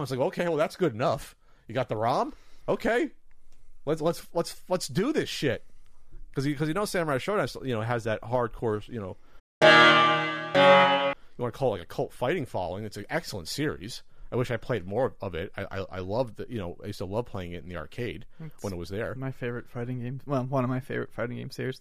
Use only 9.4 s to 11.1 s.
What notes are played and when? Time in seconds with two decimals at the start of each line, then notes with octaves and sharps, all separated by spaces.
9.62 A#2 D#3
10.55 C#3 F#3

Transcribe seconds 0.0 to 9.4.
It's like, okay, well, that's good enough. You got the ROM? Okay, let's let's let's let's do this shit because because you know Samurai Shodown you know has that hardcore you know